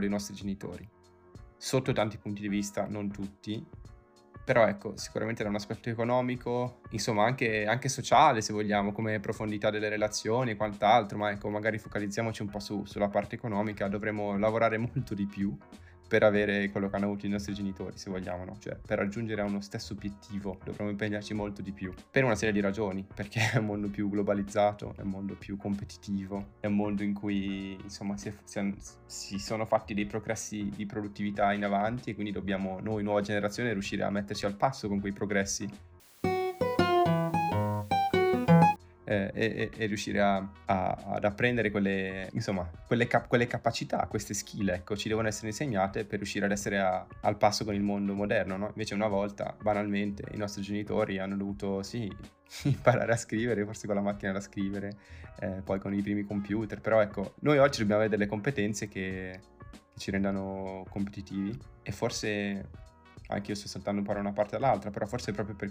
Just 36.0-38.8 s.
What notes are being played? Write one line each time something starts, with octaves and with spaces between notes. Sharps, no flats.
F#4
B4
F4
E3
G#5
G#2
G5
F#4
B3
E3
G#5